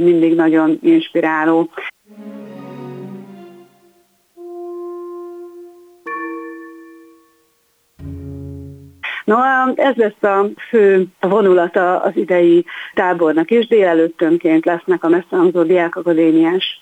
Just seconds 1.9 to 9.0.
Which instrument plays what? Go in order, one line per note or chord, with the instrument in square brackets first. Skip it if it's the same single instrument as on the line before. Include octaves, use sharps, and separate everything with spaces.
[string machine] G#3 A3 C#4
C#3 F#3 B3 F#4 A#5 D#6
G3
F4 F5
[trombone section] F4
[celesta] E4 A#4 C#6 A6 D7
[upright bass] F2 C#3